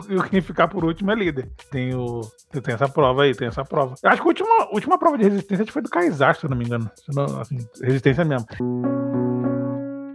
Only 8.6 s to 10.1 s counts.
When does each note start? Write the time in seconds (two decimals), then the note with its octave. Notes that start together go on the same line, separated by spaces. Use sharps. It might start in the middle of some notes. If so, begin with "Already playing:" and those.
Already playing: B2
8.84 C#4
9.13 B2
9.44 C#4